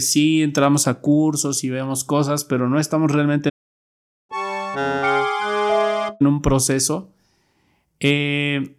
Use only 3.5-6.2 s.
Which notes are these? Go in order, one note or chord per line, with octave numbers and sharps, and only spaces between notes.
G3 A5 C#6
F2 C#3
G#4 G5 C6 D6 F6 C#7
G#3 F#6
E5